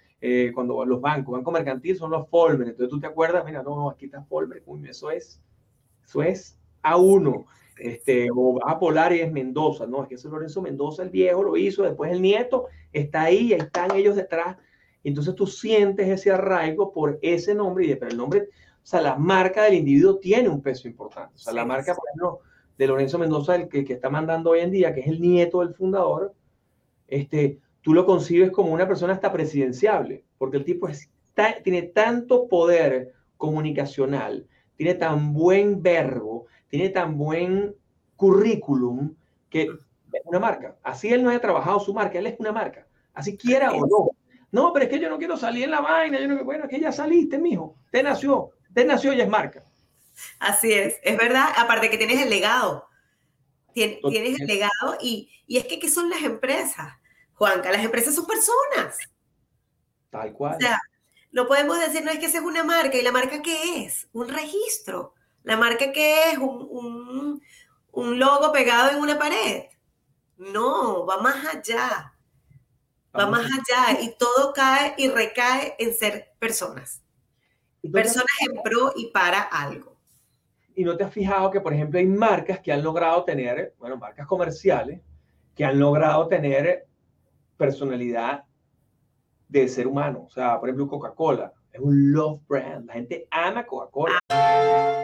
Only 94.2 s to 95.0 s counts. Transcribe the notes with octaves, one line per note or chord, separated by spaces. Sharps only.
C#3 A4 C5 F5